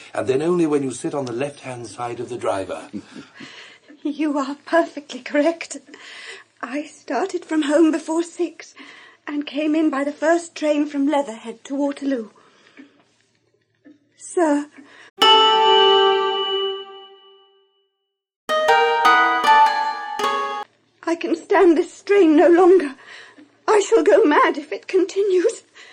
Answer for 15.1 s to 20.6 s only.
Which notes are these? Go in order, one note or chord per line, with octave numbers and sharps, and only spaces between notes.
G4 A4 F#7
D#5
A#4 G5
E4 F#5 D#6
D5 A5
G#5
G#4 C#5